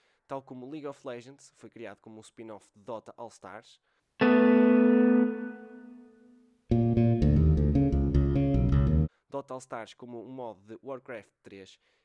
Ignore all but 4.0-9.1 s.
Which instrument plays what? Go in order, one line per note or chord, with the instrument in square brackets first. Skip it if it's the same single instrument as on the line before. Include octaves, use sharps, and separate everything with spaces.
[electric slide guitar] A3 B3
[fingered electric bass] A#2
A#2
D2
D#2
D2
C#3
C#2
C#2
C#3
B1
C#2
D#2